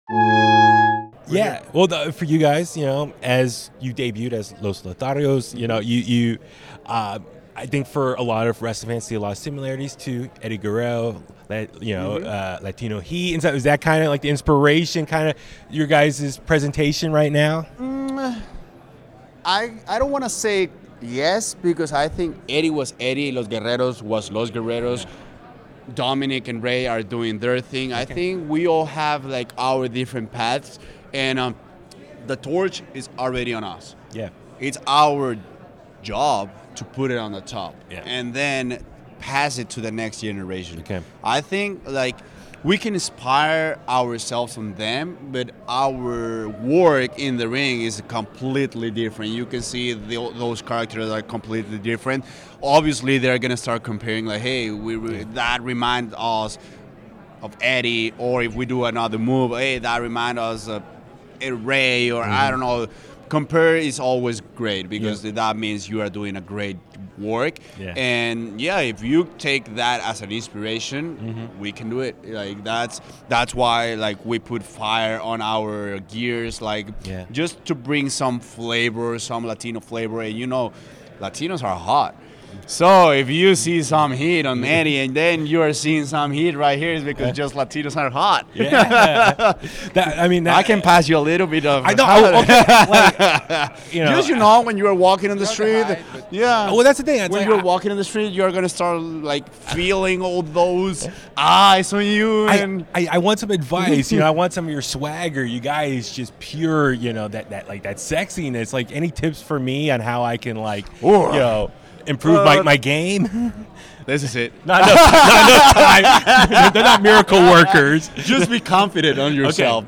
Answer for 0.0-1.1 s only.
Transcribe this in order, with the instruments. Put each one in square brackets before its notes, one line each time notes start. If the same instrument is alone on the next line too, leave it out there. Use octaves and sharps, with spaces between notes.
[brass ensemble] A2 F4 G#5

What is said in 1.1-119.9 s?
Yeah. Well, the, for you guys, you know, as you debuted as Los Lotharios, you know, you you, uh, I think for a lot of wrestling fans, see a lot of similarities to Eddie Guerrero, that you know, uh, Latino Heat, and so is that kind of like the inspiration, kind of your guys' presentation right now? I, I don't want to say yes because I think Eddie was Eddie, Los Guerreros was Los Guerreros. Dominic and Ray are doing their thing. I think we all have like our different paths, and um, the torch is already on us. Yeah. It's our job to put it on the top Yeah. and then pass it to the next generation. Okay. I think like we can inspire ourselves from them, but our work in the ring is completely different. You can see the, those characters are completely different. Obviously, they're gonna start comparing like, hey, we re- that reminds us of Eddie, or if we do another move, hey, that reminds us of Ray, or I mm-hmm. don't know. Compare is always great because Yeah. that means you are doing a great work. Yeah. And yeah, if you take that as an inspiration, Mm-hmm. we can do it. Like that's that's why like we put fire on our gears, like Yeah. just to bring some flavor, some Latino flavor. And you know, Latinos are hot. So if you see some heat on Eddie, and then you are seeing some heat right here, is because just Latinos are hot. Yeah. that, I mean, that, I can pass you a little bit of. I know. oh, okay. like, you know. Just you know, when you are walking in the street, hide, yeah. Well, that's the thing. It's when like, you're I- walking in the street, you're gonna start like feeling all those eyes on you, and I, I, I want some advice. You know, I want some of your swagger. You guys just pure. You know that that like that sexiness. Like any tips for me on how I can like Ooh. you know improve my, my game. This is it. Not enough, not enough time. They're not miracle workers. Just be confident on yourself.